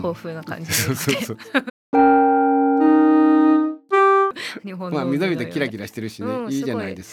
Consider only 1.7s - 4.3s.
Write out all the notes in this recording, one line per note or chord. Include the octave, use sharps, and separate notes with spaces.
C#4 A#4 G5
D#4
G4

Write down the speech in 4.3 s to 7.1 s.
日本のまあ緑でキララキラしてるしね、いいじゃないですか。